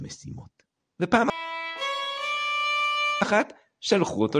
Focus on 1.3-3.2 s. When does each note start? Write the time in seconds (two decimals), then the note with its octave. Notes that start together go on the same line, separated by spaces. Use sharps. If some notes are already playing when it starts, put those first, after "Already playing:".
Already playing: E4
1.78 C#5
2.19 D5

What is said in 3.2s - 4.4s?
אחת שלחו אותו